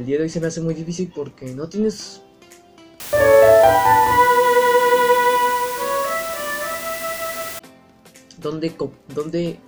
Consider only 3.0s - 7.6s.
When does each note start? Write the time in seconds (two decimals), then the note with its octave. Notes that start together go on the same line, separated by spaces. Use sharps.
3.13 D5
3.20 A4 C#5
3.42 E5
3.63 B4 G5
3.85 A5
4.06 B4 B5
5.79 C#5
6.07 E5
6.36 D5
6.65 E5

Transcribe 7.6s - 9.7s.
donde, donde